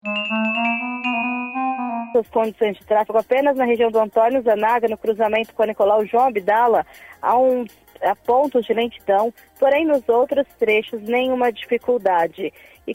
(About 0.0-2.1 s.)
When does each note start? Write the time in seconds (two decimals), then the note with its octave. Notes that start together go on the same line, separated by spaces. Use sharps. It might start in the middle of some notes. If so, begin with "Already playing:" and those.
0.05 G#3 E7
0.16 F7
0.25 A3 E7
0.36 F7
0.45 E7
0.55 A#3 F7
0.64 D7 E7
0.79 B3
1.04 B3 D#7 F7
1.14 A#3
1.23 B3
1.54 C4
1.78 B3
1.90 A#3